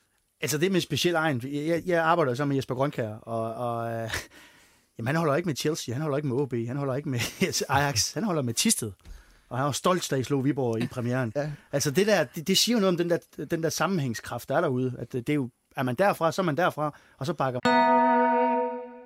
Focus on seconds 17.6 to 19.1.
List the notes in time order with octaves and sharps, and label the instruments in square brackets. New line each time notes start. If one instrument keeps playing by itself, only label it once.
[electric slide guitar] B3 [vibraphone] B4 E5 A#5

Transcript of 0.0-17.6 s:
Altså det med speciel egen. Jeg, jeg arbejder jo sammen med Jesper Grønkær, og, og øh, jamen, han holder ikke med Chelsea, han holder ikke med OB, han holder ikke med Ajax, han holder med Tisted. Og han var stolt, da I slog Viborg i premieren. Ja. Altså det der, det, det siger jo noget om den der, den der sammenhængskraft, der er derude. At det, det er jo, er man derfra, så er man derfra, og så bakker